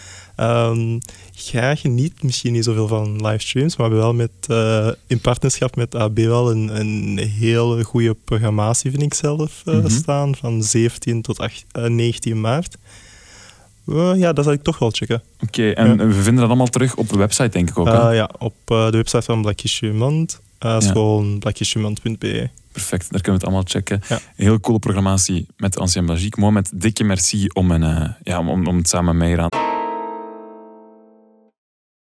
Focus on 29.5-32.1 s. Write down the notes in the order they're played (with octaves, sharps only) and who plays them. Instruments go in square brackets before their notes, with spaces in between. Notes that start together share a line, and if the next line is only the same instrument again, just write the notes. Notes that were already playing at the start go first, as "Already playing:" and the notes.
[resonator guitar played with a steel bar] A3 C4 D#4 E4 A#4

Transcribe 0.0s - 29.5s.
Ehm jij geniet misschien niet zoveel van livestreams, maar we hebben wel met, eh, in partnerschap met AB wel een, een hele goede programmatie, vind ik zelf, eh, Mhm. staan. Van 17 tot 8, eh, 19 maart. Ja, dat zal ik toch wel checken. Oké, en we vinden dat allemaal terug op de website, denk ik ook. hè? Ja, op de website van Black History Month. eh Ja. is gewoon. Perfect, daar kunnen we het allemaal checken. Ja. Heel coole programmatie met Ancien Belgique. Mohamed, dikke merci om, een, ja, om, om, om het samen met mij hier aan